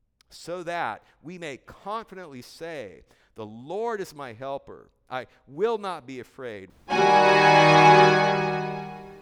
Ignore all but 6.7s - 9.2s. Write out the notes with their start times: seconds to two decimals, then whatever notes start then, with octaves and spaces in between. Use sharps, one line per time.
6.90 D#3 G3 F#4 G#5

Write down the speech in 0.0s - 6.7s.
So that we may confidently say, The Lord is my helper. I will not be afraid.